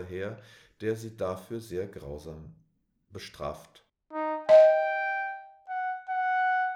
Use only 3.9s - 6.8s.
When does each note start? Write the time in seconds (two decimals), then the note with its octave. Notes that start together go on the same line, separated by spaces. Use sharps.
4.13 D#4
4.49 D#5 G5
5.68 F#5
6.09 F#5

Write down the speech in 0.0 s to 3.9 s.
her, der sie dafür sehr grausam bestraft